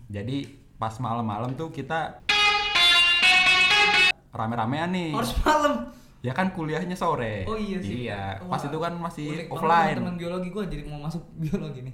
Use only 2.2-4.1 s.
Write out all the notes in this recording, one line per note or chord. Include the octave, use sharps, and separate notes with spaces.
G#4
F4
F#4
F#4
G#4
F#4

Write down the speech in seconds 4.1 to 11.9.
rame-ramean nih. Harus malam. Ya kan kuliahnya sore. Oh iya sih. Iya, Wah, pas itu kan masih offline. Teman biologi gua jadi mau masuk biologi nih.